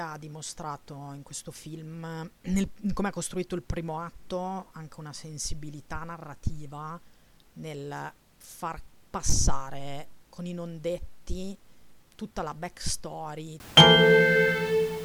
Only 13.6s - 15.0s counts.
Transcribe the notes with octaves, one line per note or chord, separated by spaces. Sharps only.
E3 F3 A#3 A4 C5 G7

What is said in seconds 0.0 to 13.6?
ha dimostrato in questo film, come ha costruito il primo atto, anche una sensibilità narrativa nel far passare con i non detti tutta la backstory,